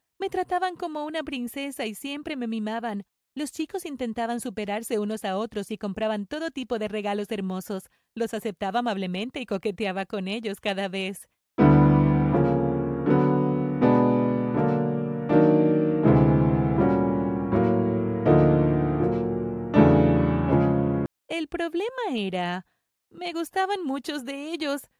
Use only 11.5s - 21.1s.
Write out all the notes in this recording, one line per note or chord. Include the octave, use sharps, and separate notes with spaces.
D2 D3 G3 B3 E4
C#3 F3 A#3 C#4
D3 F#3 B3
B2 G#3 B3 D4
D3 F#3 A#3 D4
D#3 F#3 A#3 D4
D2 C3 E3 G#3
A#2 G3 A#3 C#4 F#4
A2 F#3 A#3
D2 D3 F3 A#3 D#4
A#2 F#3 A#3
E2 C#3 F#3 A3 D4
C#3 F3 G#3 C#4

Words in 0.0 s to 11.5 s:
Me trataban como una princesa y siempre me mimaban. Los chicos intentaban superarse unos a otros y compraban todo tipo de regalos hermosos. Los aceptaba amablemente y coqueteaba con ellos cada vez.